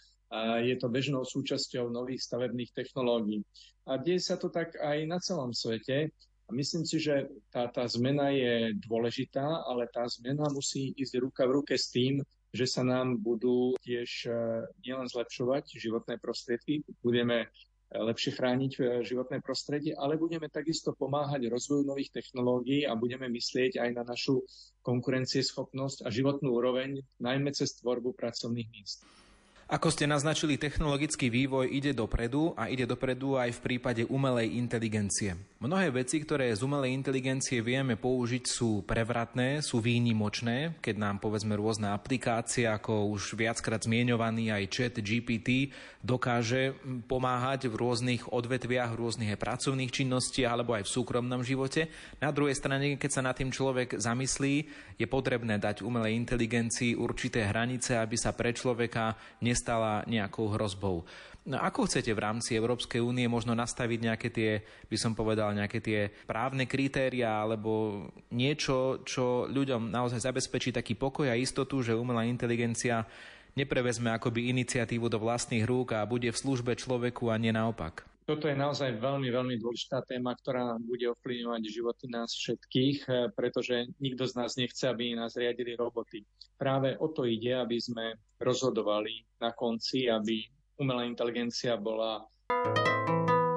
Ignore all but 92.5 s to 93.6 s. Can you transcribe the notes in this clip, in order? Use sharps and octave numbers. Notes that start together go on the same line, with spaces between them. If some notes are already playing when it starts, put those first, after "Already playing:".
Already playing: B3 F5
A2
D#5
C4 E5
E3
B3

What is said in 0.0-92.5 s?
A je to bežnou súčasťou nových stavebných technológií. A deje sa to tak aj na celom svete. A myslím si, že tá, tá zmena je dôležitá, ale tá zmena musí ísť ruka v ruke s tým, že sa nám budú tiež e, nielen zlepšovať životné prostriedky, budeme e, lepšie chrániť e, životné prostredie, ale budeme takisto pomáhať rozvoju nových technológií a budeme myslieť aj na našu konkurencieschopnosť a životnú úroveň, najmä cez tvorbu pracovných miest. Ako ste naznačili, technologický vývoj ide dopredu a ide dopredu aj v prípade umelej inteligencie. Mnohé veci, ktoré z umelej inteligencie vieme použiť, sú prevratné, sú výnimočné, keď nám povedzme rôzne aplikácie, ako už viackrát zmienovaný aj chat GPT, dokáže pomáhať v rôznych odvetviach, v rôznych pracovných činnostiach alebo aj v súkromnom živote. Na druhej strane, keď sa nad tým človek zamyslí, je potrebné dať umelej inteligencii určité hranice, aby sa pre človeka nestala nejakou hrozbou. No ako chcete v rámci Európskej únie možno nastaviť nejaké tie, by som povedal, nejaké tie právne kritéria alebo niečo, čo ľuďom naozaj zabezpečí taký pokoj a istotu, že umelá inteligencia neprevezme akoby iniciatívu do vlastných rúk a bude v službe človeku a nie naopak? Toto je naozaj veľmi, veľmi dôležitá téma, ktorá bude ovplyvňovať životy nás všetkých, pretože nikto z nás nechce, aby nás riadili roboty. Práve o to ide, aby sme rozhodovali na konci, aby umelá inteligencia bola